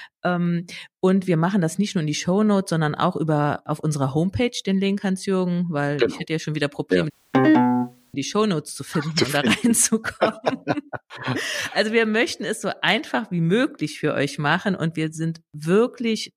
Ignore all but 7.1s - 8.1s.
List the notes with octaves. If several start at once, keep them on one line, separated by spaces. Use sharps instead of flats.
C3
D#4
B2